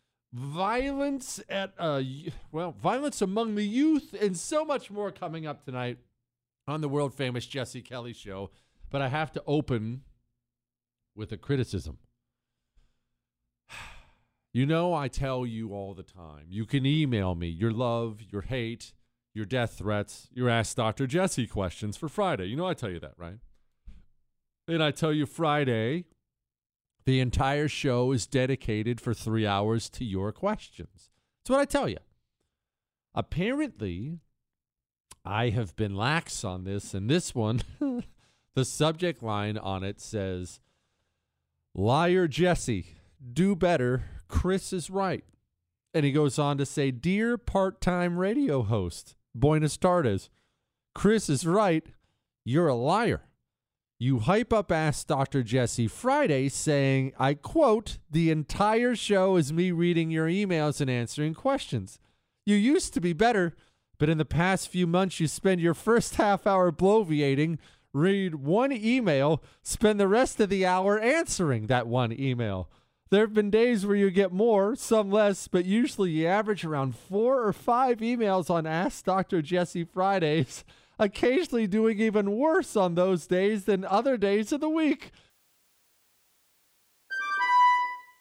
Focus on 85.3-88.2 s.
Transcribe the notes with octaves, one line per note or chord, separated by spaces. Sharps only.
G6
D6
G6
B5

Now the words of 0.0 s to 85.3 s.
Violence at uh well, violence among the youth, and so much more coming up tonight on the world famous Jesse Kelly show. But I have to open with a criticism. You know, I tell you all the time. You can email me your love, your hate, your death threats, your Ask Dr. Jesse questions for Friday. You know, I tell you that, right? And I tell you Friday, the entire show is dedicated for three hours to your questions. That's what I tell you. Apparently, I have been lax on this, and this one, the subject line on it says, Liar Jesse, do better. Chris is right. And he goes on to say, Dear part time radio host, Buenos Tardes, Chris is right. You're a liar. You hype up Ask Dr. Jesse Friday saying, I quote, the entire show is me reading your emails and answering questions. You used to be better, but in the past few months, you spend your first half hour bloviating, read one email, spend the rest of the hour answering that one email. There have been days where you get more, some less, but usually you average around four or five emails on Ask Dr. Jesse Fridays, occasionally doing even worse on those days than other days of the week.